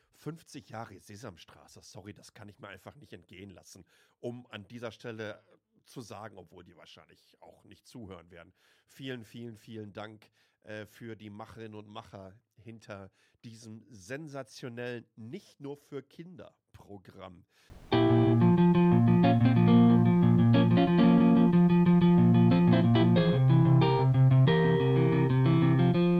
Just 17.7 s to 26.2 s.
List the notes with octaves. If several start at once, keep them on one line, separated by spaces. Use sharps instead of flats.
A#2 E4 G4
A#2
A#2
F3
F3
F3
A#2
F3
A#2 C#4 F4
A#2 C4
F3
A#2 A#3
F3
F3
A#2
A#2
F3 A#3 C#4
F3
C#4 F4
F3
F3 A#3 C#4
F3
F3
F3
F3
F3
F3
A#2
F3
F3 C4
A#2
C4 E4
A#2
E4 G4
F3
E3 G#4 C5
C3
E3
C3
C3 G4 A#4
C3
C3
C3
E3 G4 A#4
C3
C3
E3
C3
C3
E3
C3
F3
F3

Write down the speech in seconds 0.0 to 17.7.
50 Jahre Sesamstraße. Sorry, das kann ich mir einfach nicht entgehen lassen, um an dieser Stelle zu sagen, obwohl die wahrscheinlich auch nicht zuhören werden. Vielen, vielen, vielen Dank äh, für die Macherinnen und Macher hinter diesem sensationellen, nicht nur für Kinder Programm,